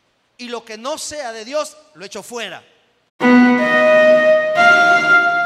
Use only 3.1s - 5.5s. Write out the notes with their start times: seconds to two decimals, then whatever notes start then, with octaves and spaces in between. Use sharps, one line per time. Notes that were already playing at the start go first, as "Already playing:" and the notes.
3.21 B3
3.60 D#5
4.57 F5